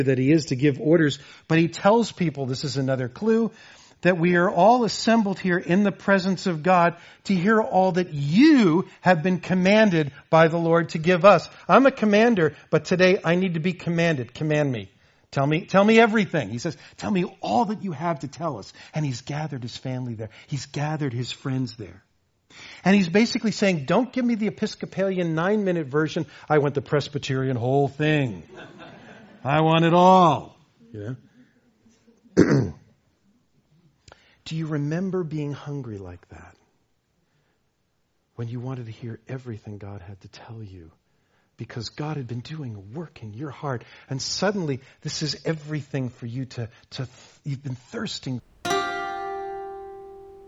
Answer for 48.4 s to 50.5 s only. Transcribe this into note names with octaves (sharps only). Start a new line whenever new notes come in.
F4
G4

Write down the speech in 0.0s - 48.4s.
that he is to give orders, but he tells people, this is another clue, that we are all assembled here in the presence of God to hear all that you have been commanded by the Lord to give us. I'm a commander, but today I need to be commanded. Command me. Tell me, tell me everything. He says, tell me all that you have to tell us. And he's gathered his family there. He's gathered his friends there. And he's basically saying, don't give me the Episcopalian nine minute version. I want the Presbyterian whole thing. I want it all. Yeah. Do you remember being hungry like that? When you wanted to hear everything God had to tell you because God had been doing work in your heart and suddenly this is everything for you to, to you've been thirsting